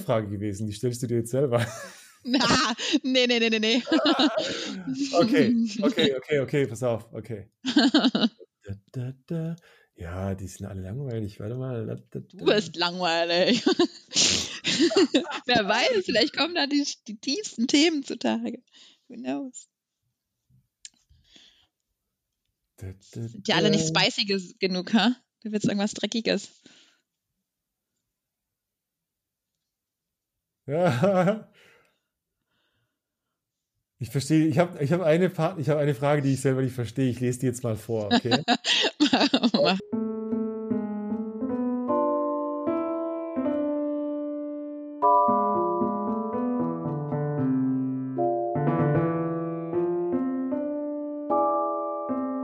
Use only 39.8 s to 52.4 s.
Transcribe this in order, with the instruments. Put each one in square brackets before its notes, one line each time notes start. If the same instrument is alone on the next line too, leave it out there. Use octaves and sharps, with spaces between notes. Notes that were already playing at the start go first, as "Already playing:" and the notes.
Already playing: [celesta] G#4
[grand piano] A3
A3
G#3
A3
C4
B3
[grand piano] D4 [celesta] F4 B4 D5 A5 C6
[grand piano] E4
C4
D4
[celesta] G#4 D5 F5 B5 D6
[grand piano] G#3
F3
G#3
A3
B3
E3
D3
D3
C3
[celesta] F4 G#4 D5 F5
[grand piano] D3
E3
D3
E3
F3
C4
D4
[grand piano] E4 [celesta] G#4 D5 G#5 D6
[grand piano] C4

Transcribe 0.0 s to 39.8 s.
Frage gewesen? Die stellst du dir jetzt selber. Na, nee, nee, nee, nee, nee. Okay, okay, okay, okay, pass auf, okay. Da, da. Ja, die sind alle langweilig. Warte mal. Du bist langweilig. Wer weiß, vielleicht kommen da die, die tiefsten Themen zutage. Who knows? da, da, Sind die alle nicht spicy genug, ha? Du willst irgendwas Dreckiges. Ja. Ich verstehe, ich habe ich hab eine, hab eine Frage, die ich selber nicht verstehe. Ich lese die jetzt mal vor, okay? Mach